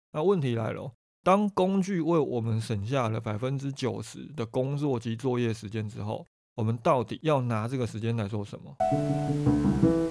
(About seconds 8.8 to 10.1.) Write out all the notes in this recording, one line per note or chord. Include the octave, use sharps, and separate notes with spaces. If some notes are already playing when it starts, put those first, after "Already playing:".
Already playing: E5 F#5
D3
D3
D3
D2
C2
E3